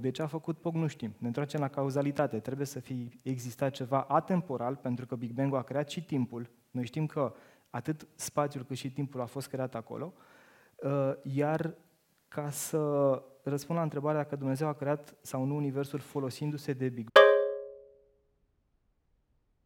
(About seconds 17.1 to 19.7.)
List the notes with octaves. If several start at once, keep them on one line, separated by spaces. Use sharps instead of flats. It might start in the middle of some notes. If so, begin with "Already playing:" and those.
G#4 C5 C#5 D#5 C6 D6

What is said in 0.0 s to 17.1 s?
De ce a făcut POC nu știm. Ne întoarcem la cauzalitate. Trebuie să fi existat ceva atemporal, pentru că Big Bang a creat și timpul. Noi știm că atât spațiul cât și timpul a fost creat acolo. Uh, iar ca să răspund la întrebarea dacă Dumnezeu a creat sau nu Universul folosindu-se de Big